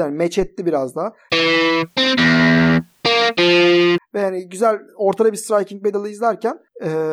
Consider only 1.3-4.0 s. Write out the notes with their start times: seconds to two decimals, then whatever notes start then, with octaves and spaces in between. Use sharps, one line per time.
1.33 E3
1.97 C4
2.18 E2
3.06 A#3
3.39 F3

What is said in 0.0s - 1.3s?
Yani match etti biraz daha.